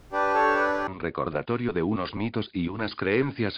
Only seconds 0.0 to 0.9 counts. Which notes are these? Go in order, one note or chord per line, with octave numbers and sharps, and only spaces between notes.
D4 G4 B4 D5
A4 C#5
B4 D5